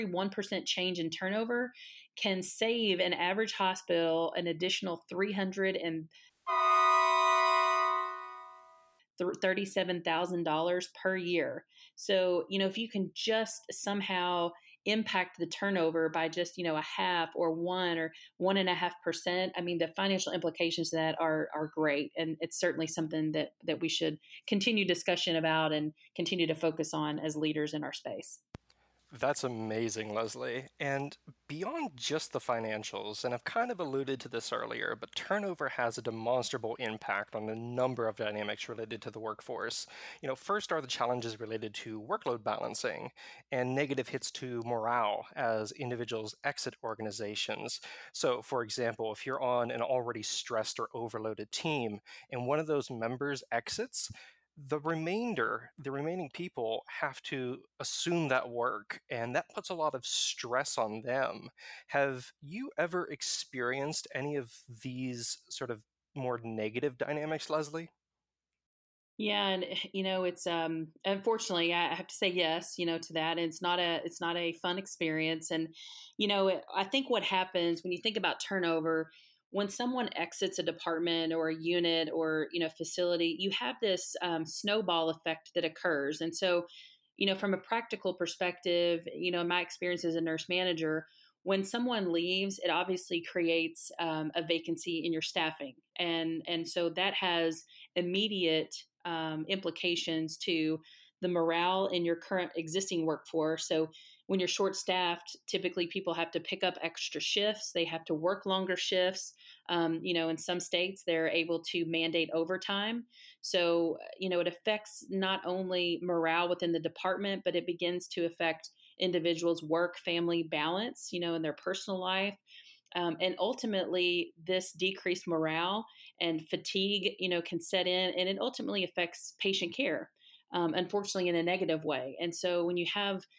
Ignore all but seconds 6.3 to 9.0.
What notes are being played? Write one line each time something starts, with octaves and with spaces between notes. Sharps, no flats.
F#4 E5 B5 C6 D#6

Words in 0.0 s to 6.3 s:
1% change in turnover can save an average hospital an additional 300 and